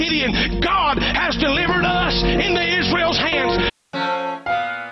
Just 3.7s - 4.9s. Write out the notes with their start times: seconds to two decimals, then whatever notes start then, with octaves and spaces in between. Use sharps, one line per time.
3.93 F3 A3 C#4
4.46 A#2 B3 F5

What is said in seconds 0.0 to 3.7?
Gideon. God has delivered us into Israel's hands.